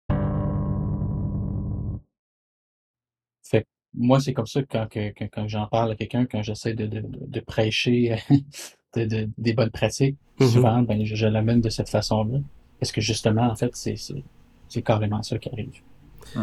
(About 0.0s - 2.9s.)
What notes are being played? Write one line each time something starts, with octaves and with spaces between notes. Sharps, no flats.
D#1 G#1 G2 D3